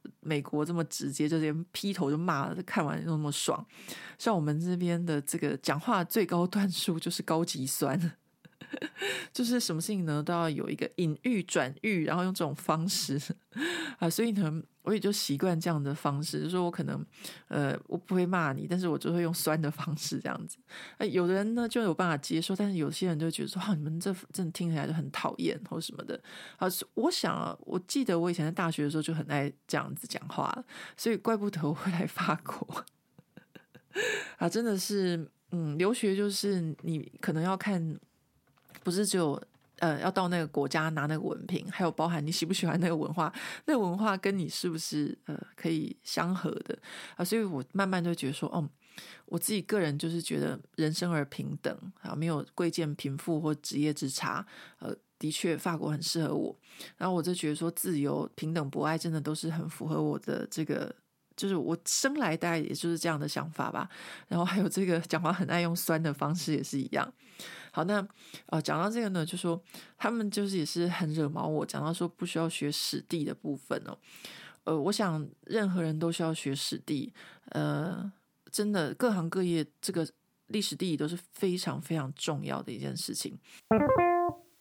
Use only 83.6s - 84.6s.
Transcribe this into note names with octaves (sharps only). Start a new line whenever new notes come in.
A3
D4
C5
F4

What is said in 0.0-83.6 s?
美国这么直接，就连劈头就骂了，看完就那么爽。像我们这边的这个讲话最高段数就是高级酸。就是什么事情呢，都要有一个隐喻转喻，然后用这种方式啊，所以呢，我也就习惯这样的方式。就是说我可能呃，我不会骂你，但是我就会用酸的方式这样子。啊，有的人呢就有办法接受，但是有些人就觉得说，啊，你们这真的听起来就很讨厌或什么的。啊，我想啊，我记得我以前在大学的时候就很爱这样子讲话，所以怪不得我会来法国啊，真的是，嗯，留学就是你可能要看。不是只有呃要到那个国家拿那个文凭，还有包含你喜不喜欢那个文化，那个文化跟你是不是呃可以相合的啊？所以我慢慢就觉得说，哦，我自己个人就是觉得人生而平等啊，没有贵贱贫富或职业之差。呃，的确法国很适合我，然后我就觉得说自由、平等、博爱，真的都是很符合我的这个。就是我生来大概也就是这样的想法吧，然后还有这个讲话很爱用酸的方式也是一样。好，那呃讲到这个呢，就说他们就是也是很惹毛我，讲到说不需要学史地的部分哦。呃，我想任何人都需要学史地，呃，真的各行各业这个历史地理都是非常非常重要的一件事情。